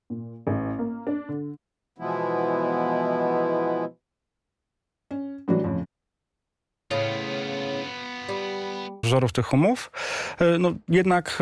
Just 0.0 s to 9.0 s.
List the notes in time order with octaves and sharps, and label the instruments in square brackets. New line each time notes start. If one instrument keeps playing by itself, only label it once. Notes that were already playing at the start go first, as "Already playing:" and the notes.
[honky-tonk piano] A#2
A1
A#3
D4
D3
[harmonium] B2 E3 F3 G#3 B3 E4
[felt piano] C#4
A2 E3 F#3 G3 D4 F#4
F2 A2 C#3 F3
[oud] A2 C#3 [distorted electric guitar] B3 F4
[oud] G3